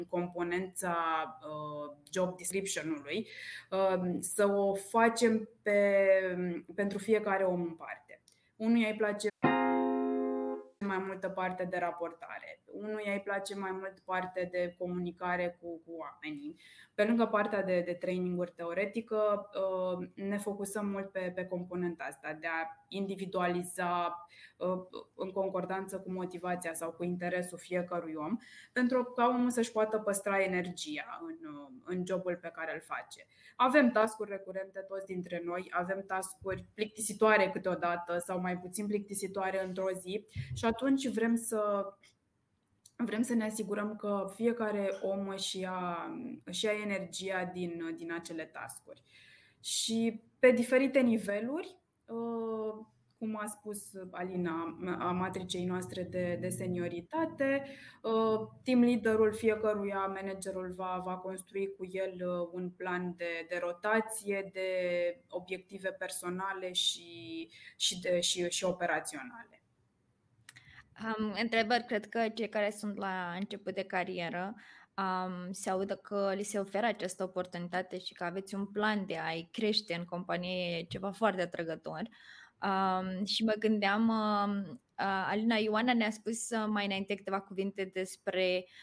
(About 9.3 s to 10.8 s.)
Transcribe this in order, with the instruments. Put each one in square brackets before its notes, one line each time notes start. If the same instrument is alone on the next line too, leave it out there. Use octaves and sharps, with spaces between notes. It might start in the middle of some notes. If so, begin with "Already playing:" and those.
[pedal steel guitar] C4 F4 G#4 C5 A#5